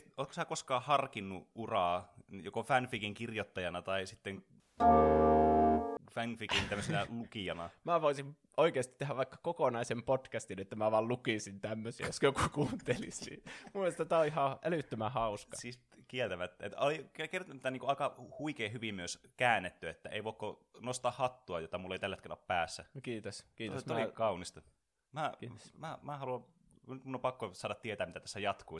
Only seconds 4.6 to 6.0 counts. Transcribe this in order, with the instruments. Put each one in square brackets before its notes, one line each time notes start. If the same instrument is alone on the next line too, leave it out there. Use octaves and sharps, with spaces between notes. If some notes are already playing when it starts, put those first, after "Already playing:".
[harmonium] D#2 [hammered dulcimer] A#3 C#4 A4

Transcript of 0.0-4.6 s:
oletko sä koskaan harkinnut uraa joko fanfikin kirjoittajana tai sitten